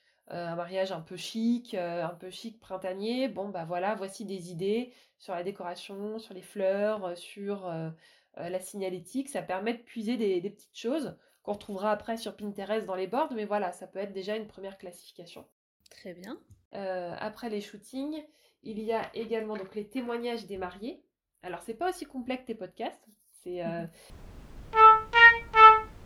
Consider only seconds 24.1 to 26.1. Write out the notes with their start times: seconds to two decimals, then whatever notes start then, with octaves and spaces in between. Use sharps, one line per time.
24.75 A4
25.14 A#4
25.55 A4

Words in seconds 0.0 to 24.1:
euh, un mariage un peu chic euh, un peu chic printanier. Bon bah voilà voici des idées sur la décoration sur les fleurs sur la signalétique. Ça permet de puiser des, des petites choses qu'on retrouvera après sur Pinterest dans les boards mais voilà ça peut être déjà une première classification. Très bien. Après les shootings il y a également donc les témoignages des mariés alors, c'est pas aussi complet que tes podcasts, euh, mhm.